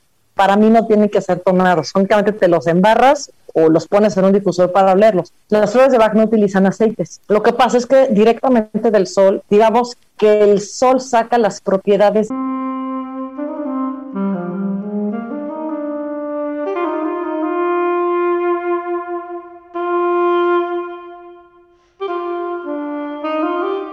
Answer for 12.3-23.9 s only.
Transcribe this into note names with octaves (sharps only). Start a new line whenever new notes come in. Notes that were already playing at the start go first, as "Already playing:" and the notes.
Already playing: C4
D4
D#4
D4
C4
G3
F3
G3
G#3
A#3
D4
D#4
D4
G4
F4
D#4
F4
D#4
F4
F4
G4
F4
D4
D#4
F4
G4